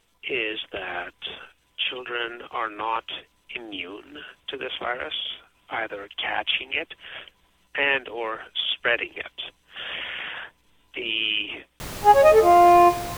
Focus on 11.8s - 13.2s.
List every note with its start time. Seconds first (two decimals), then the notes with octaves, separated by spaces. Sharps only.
12.04 G#4
12.14 C#5
12.24 D#5
12.33 A4
12.43 F4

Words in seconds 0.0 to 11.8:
is that children are not immune to this virus, either catching it and or spreading it. The